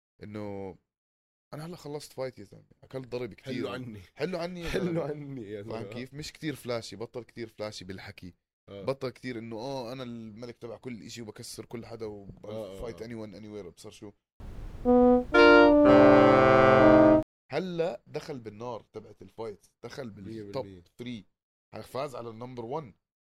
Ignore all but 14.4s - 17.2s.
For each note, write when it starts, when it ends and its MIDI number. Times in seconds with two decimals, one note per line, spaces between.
14.86 15.17 59
15.35 16.41 62
15.35 15.66 65
15.35 15.66 70
15.85 17.16 45
15.85 17.16 48
16.80 17.17 63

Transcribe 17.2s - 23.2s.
هلأ دخل بالنار تبعت ال fight دخل بال top بالمية. 3 فاز على النمبر 1